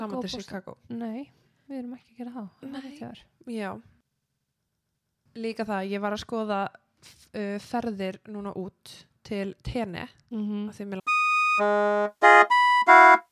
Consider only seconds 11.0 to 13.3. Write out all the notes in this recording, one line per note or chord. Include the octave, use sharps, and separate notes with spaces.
D#6
G#3
F4 G#4 D#5
B5
E4 F#4 F5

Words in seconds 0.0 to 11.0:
saman til. Chicago. Nei, við erum ekki að gera það. Það Nei. já. Líka það, ég var að skoða uh, ferðir núna út til Tene, Mm af því mér